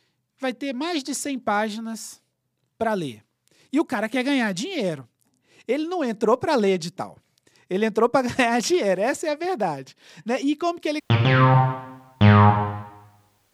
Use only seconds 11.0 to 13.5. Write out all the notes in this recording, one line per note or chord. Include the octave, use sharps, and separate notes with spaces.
A#2
C3
G#2